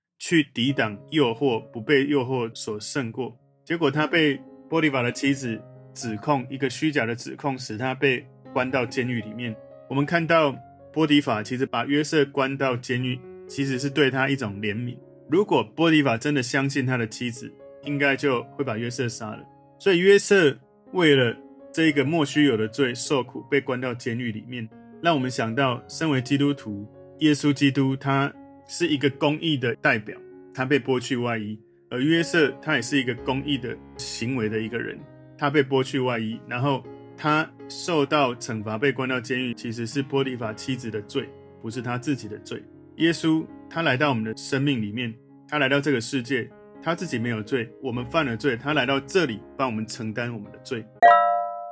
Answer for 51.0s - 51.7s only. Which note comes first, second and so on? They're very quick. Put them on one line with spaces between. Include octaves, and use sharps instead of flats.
F5 D5 B5 E6